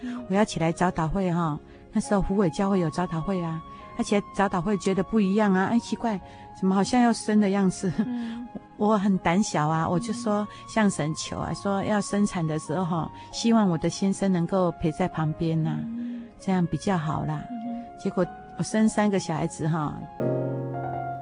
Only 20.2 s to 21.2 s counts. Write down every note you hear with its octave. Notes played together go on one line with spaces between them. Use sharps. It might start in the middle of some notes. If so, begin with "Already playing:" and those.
Already playing: C3 F3 A#3 C#4 D#5
F5
F#5
F5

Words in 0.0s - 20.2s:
嗯，我要起来早祷会哈，那时候福委教会有早祷会啊，而且早祷会觉得不一样啊，哎，奇怪，怎么好像要生的样子？嗯我很胆小啊，我就说向神求啊，说要生产的时候，希望我的先生能够陪在旁边呐，这样比较好啦。结果我生三个小孩子哈，